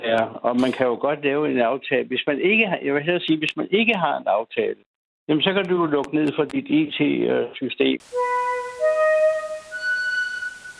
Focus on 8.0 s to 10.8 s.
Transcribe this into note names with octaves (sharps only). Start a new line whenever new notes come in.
B4
D#5
F#6